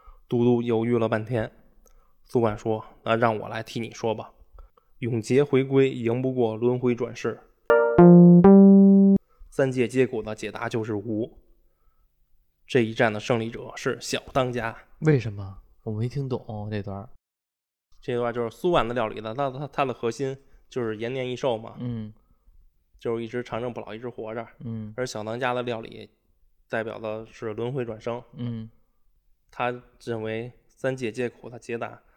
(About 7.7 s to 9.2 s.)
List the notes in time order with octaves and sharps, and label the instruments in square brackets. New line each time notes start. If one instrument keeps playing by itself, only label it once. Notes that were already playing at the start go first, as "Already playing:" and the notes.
Already playing: [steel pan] A#4 D5
[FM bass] F3
G3